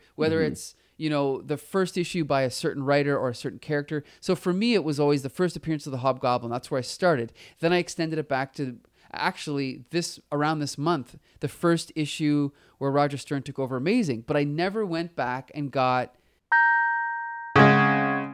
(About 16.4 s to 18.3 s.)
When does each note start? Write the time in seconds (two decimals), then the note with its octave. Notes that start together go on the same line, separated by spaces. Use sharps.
16.52 A#5 G6 A#6
17.56 C#3 G#3 C4 F#5 G#6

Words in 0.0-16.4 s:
Whether mm-hmm. it's, you know, the first issue by a certain writer or a certain character. So for me, it was always the first appearance of the Hobgoblin. That's where I started. Then I extended it back to actually this around this month, the first issue where Roger Stern took over Amazing. But I never went back and got